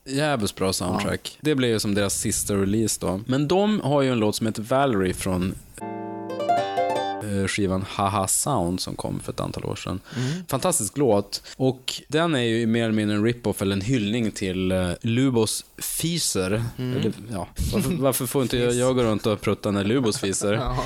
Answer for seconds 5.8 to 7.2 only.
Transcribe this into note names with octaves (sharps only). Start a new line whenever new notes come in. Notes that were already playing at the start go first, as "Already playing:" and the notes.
Already playing: A2 G3 F5 A5
C5
D5
F5
G2 G3 D5 G5
C5 F5
A5
D5 G5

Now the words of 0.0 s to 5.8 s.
Jävligt bra soundtrack. Det blev ju som deras sista release då. Men de har ju en låt som heter Valerie från